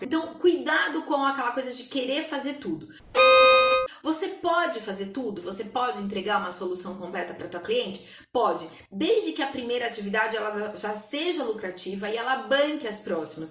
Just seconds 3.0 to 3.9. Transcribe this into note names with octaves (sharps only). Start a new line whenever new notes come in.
C5 D#6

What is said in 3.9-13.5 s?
Você pode fazer tudo, você pode entregar uma solução completa para tua cliente? Pode, desde que a primeira atividade ela já seja lucrativa e ela banque as próximas,